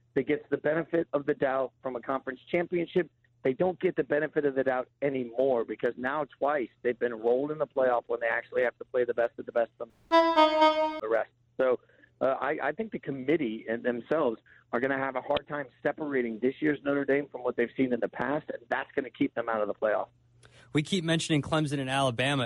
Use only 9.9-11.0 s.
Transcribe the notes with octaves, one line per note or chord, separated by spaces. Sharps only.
E4
D#4
D#4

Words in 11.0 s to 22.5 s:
the rest. So uh, I, I think the committee and themselves are going to have a hard time separating this year's Notre Dame from what they've seen in the past, and that's going to keep them out of the playoff. We keep mentioning Clemson and Alabama.